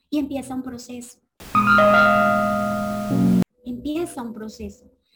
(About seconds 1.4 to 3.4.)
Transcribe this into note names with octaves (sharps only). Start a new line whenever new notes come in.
A#2 G#3 B3 D#6
F6
D#5 D#6
F5 F6
B2 F#3 A#3 C#4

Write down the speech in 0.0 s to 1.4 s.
Y empieza un proceso,